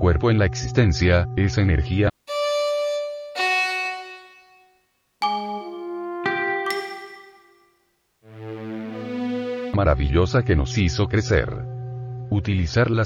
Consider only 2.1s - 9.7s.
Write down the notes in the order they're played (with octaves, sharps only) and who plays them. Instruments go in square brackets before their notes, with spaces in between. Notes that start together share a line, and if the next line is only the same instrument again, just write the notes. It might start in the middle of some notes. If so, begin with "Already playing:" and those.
[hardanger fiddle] D5
F#4
[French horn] G#3 [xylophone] G#5 D6
[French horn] F4
[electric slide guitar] G4
[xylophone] D6 B6
[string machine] A2
B3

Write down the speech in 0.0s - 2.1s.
cuerpo en la existencia, esa energía